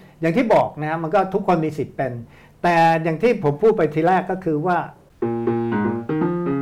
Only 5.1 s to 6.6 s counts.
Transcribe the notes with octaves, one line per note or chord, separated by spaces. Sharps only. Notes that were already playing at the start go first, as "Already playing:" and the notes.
A#2
A#2
G#2
A#2
D#3
F3
C#3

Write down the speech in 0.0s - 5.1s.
อย่างที่บอกนะมันก็ทุกคนมีสิทธิ์เป็นแต่อย่างที่ผมพูดไปทีแรกก็คือว่า